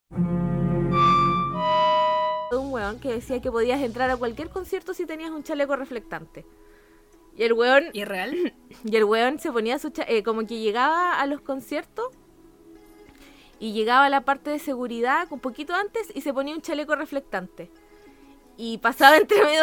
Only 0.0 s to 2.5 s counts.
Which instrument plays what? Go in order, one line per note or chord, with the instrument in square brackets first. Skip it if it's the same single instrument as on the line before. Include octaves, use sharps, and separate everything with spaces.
[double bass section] F#1 C#3 F3
[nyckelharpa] D6
D#5 B5